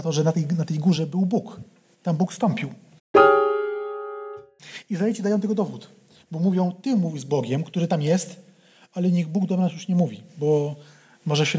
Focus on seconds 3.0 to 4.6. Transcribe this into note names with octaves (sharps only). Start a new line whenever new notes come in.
G4 G#4 C#5 G5 D#6 F6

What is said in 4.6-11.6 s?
Izraelici dają tego dowód, bo mówią, ty mówisz z Bogiem, który tam jest, ale niech Bóg do nas już nie mówi, bo może się